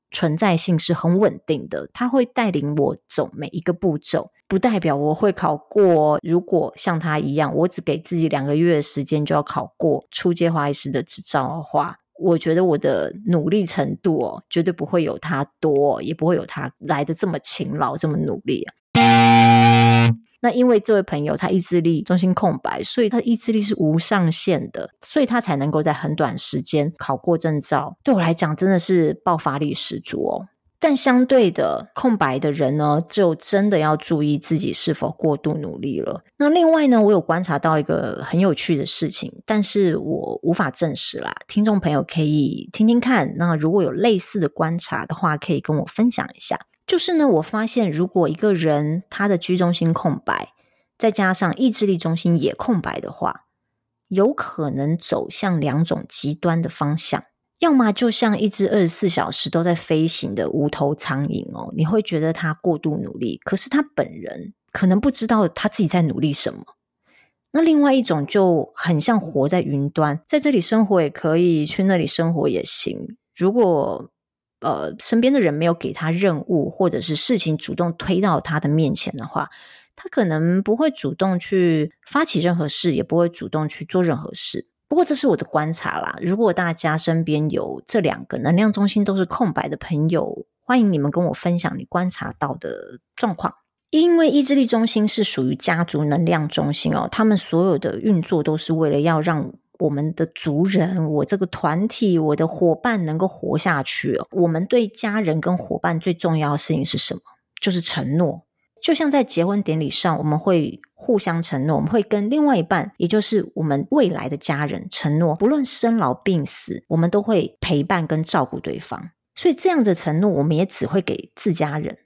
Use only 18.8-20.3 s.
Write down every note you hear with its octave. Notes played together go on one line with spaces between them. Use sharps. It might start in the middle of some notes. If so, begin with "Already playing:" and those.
A#2 A#3 G5